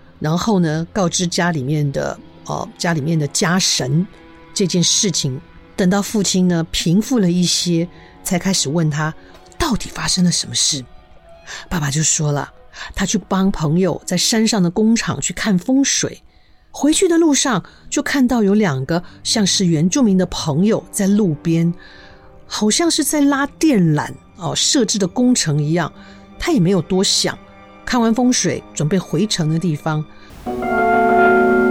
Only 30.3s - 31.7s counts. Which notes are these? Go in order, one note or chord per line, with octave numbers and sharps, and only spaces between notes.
B2 F#5
F5
A3
F5
B2 F#5
F5
F#3
F5
B2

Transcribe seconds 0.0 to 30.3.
然后呢，告知家里面的哦，家里面的家神这件事情。等到父亲呢平复了一些，才开始问他到底发生了什么事。爸爸就说了，他去帮朋友在山上的工厂去看风水。回去的路上，就看到有两个像是原住民的朋友在路边，好像是在拉电缆哦，设置的工程一样。他也没有多想，看完风水，准备回城的地方，